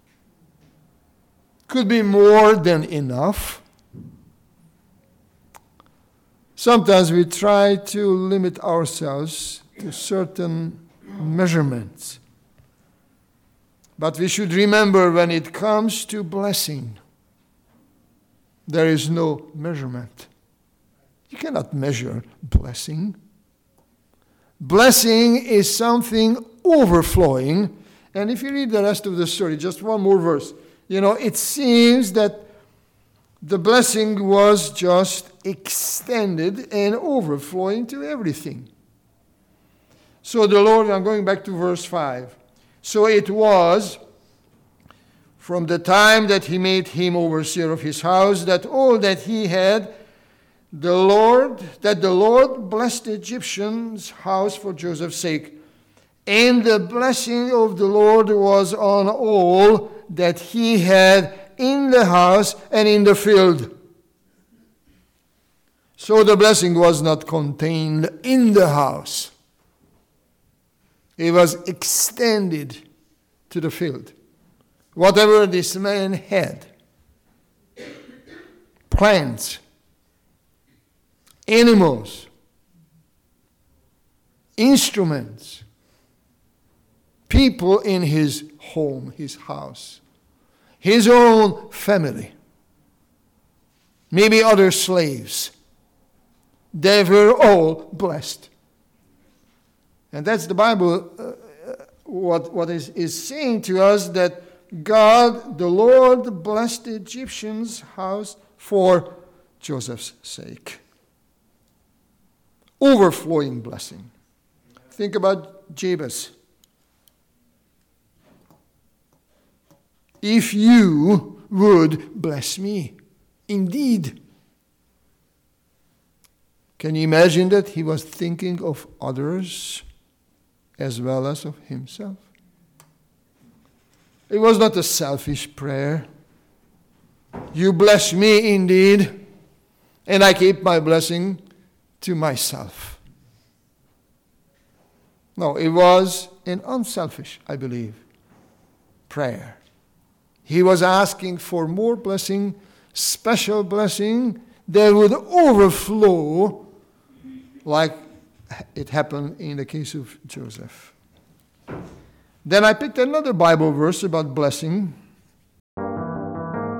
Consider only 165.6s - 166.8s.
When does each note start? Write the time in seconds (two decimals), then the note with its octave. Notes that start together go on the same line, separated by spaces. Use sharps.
165.77 G2 A#3
165.97 E3
166.15 G2
166.35 E3
166.54 G#2 A#3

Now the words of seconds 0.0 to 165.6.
Could be more than enough. Sometimes we try to limit ourselves to certain measurements. But we should remember when it comes to blessing, there is no measurement. You cannot measure blessing. Blessing is something overflowing. And if you read the rest of the story, just one more verse, you know, it seems that the blessing was just extended and overflowing to everything. So the Lord, I'm going back to verse 5. So it was from the time that he made him overseer of his house that all that he had, the Lord, that the Lord blessed the Egyptian's house for Joseph's sake. And the blessing of the Lord was on all that he had in the house and in the field. So the blessing was not contained in the house it was extended to the field. Whatever this man had plants, animals, instruments, people in his home, his house, his own family, maybe other slaves. They were all blessed. And that's the Bible, uh, uh, what, what is, is saying to us that God, the Lord, blessed the Egyptian's house for Joseph's sake. Overflowing blessing. Think about Jabez. If you would bless me, indeed. Can you imagine that he was thinking of others as well as of himself? It was not a selfish prayer. You bless me indeed, and I keep my blessing to myself. No, it was an unselfish, I believe, prayer. He was asking for more blessing, special blessing that would overflow like it happened in the case of Joseph. Then I picked another Bible verse about blessing.